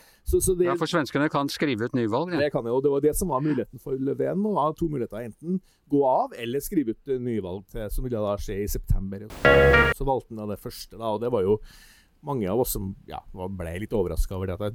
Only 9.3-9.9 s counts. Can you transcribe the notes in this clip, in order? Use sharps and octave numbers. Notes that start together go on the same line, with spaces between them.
C#2 C#4 C#5
G#4
A#3 A#4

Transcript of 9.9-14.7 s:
Så valgte han da det første, da, og det var jo mange av oss som ja, ble litt overraska over det.